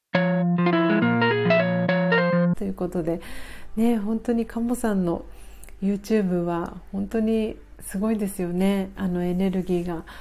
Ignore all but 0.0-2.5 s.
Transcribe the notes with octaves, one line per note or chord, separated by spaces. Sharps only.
F3 C#5
F3
F4
E4
G#3
A#2 A#3
A#4
G#4
F3
E5
C#5
F3 C#5
A#4
C5
F3